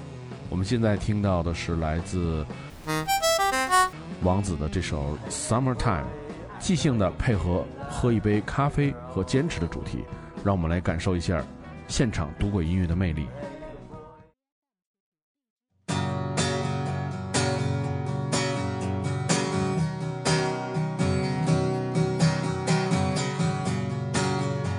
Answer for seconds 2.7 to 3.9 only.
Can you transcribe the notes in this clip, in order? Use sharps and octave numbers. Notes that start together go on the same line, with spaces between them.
D#3
G5
E5
G4
C4
F#4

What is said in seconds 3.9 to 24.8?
王子的这首《Summertime》，即兴的配合喝一杯咖啡和坚持的主题，让我们来感受一下现场赌鬼音乐的魅力。